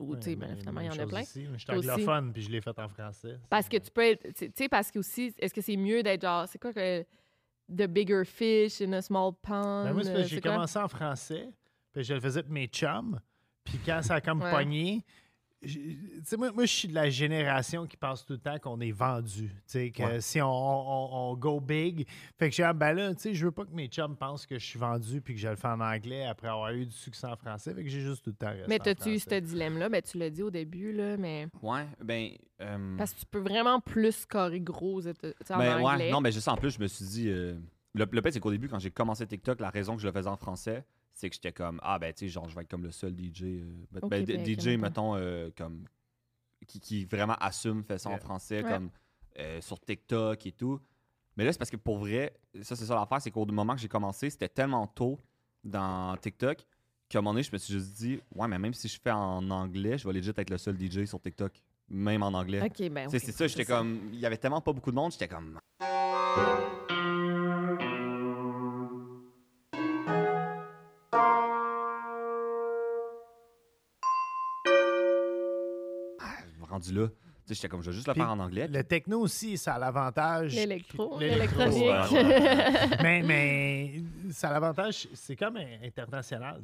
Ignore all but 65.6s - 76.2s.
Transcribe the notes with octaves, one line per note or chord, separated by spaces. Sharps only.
F#3 G5
C5 D6 D#6
G#3 F#4 G4 B4
F3
B2
B2 D#4 E4
E3 G#4 D#5 F#5 G#5
A#3 A#4 C6
C6
F4 C#5 D6